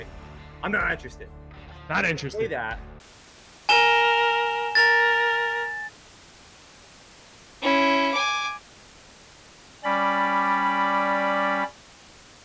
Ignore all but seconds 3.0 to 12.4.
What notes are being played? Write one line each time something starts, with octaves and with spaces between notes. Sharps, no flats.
A#4 G#5 E7 G7
A#4 A6
C#4 E4
G#5 D6
G3 C#4 D5 B5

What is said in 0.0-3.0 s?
say, I'm not interested not say interested. that?